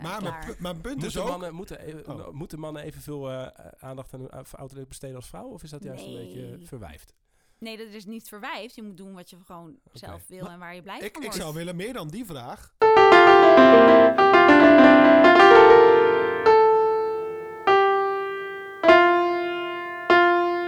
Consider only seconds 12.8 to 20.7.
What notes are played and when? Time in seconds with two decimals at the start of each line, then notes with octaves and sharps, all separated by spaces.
12.82 A4
12.97 G4
13.12 F4
13.27 G4
13.42 E4
13.57 C4
13.73 A#3
13.88 E4
14.18 G4
14.33 F4
14.48 D4
14.60 E4
14.63 D4
14.78 C4
14.84 D4
15.04 E4
15.24 F4
15.35 F4
15.39 G4
15.51 A#4
15.55 A4
15.70 A#4
16.46 A4
17.67 G4
18.83 E4
18.88 F4
20.10 F4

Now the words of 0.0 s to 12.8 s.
Maar mijn punt is Moeten ook... mannen, moeten, even- Oh. moeten mannen evenveel eh, aandacht aan hun uiterlijk besteden als vrouwen? Of is dat juist een beetje verwijfd? Nee, dat is niet verwijfd. Je moet doen wat je gewoon zelf wil en waar je blij Ik, van ik wordt. zou willen meer dan die vraag.